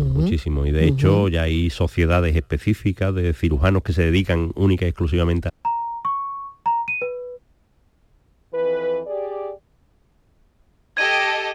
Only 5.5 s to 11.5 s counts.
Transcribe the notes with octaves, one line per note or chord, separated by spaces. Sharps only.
A#5
C#6
A#5
D#7
B4
F2 E3 B4
G4 G#4 D5
G4 A4 D#5 G#6 D#7